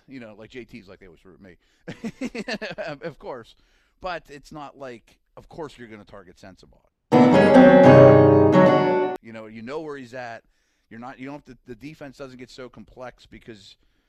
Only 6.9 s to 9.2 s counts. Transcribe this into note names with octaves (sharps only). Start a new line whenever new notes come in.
A#2 D#3 E3 B3 D4 E4
F#2 G3 G#3 C#4
D#2 F#3 C4 C#4
G2 C3 D#3 D#4 G#4 C#5
D3 F#3 G#3
D4 F#4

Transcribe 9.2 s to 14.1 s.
You know, you know where he's at. You're not. You don't have to. The defense doesn't get so complex because